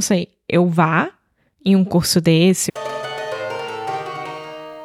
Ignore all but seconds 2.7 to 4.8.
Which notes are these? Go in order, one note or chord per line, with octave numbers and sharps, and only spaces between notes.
A3 D#5
D5
D#5
A3 F#5
D#5
A2 C5
A#4
A2
A4
D#3 G4
F#4
D#3
D#4
A#3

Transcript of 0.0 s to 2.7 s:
sei, eu vá em um curso desse